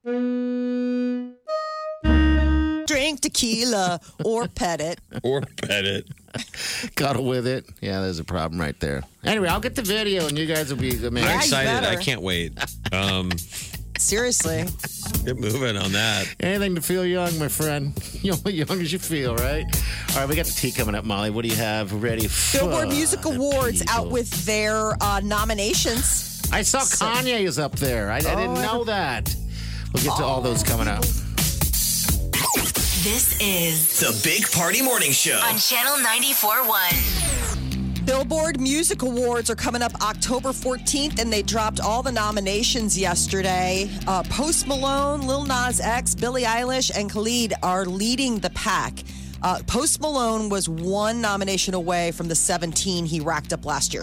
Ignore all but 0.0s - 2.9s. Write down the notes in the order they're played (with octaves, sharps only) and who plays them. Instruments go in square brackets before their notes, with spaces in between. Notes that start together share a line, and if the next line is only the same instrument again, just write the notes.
[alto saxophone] B3
D#5
[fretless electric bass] C#2 A#3 [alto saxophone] D#4
[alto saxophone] D#4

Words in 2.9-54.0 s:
drink tequila or pet it. Or pet it. Cuddle with it. Yeah, there's a problem right there. Anyway, I'll get the video, and you guys will be I'm amazed. excited. I can't wait. Um, Seriously. get moving on that. Anything to feel young, my friend. You're only young as you feel, right? All right, we got the tea coming up, Molly. What do you have ready? for Billboard Music Awards people? out with their uh, nominations. I saw Kanye is up there. I, I didn't Oh, know that. We'll get to all those coming up. This is The Big Party Morning Show. on Channel 941. Billboard Music Awards are coming up October 14th, and they dropped all the nominations yesterday. Uh, Post Malone, Lil Nas X, Billie Eilish, and Khalid are leading the pack. Uh, Post Malone was one nomination away from the 17 he racked up last year,